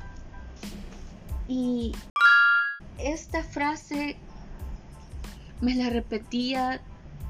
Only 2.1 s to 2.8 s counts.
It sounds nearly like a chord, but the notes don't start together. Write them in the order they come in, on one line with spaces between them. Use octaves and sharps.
D6 F6 G#6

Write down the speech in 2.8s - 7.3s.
esta frase me la repetía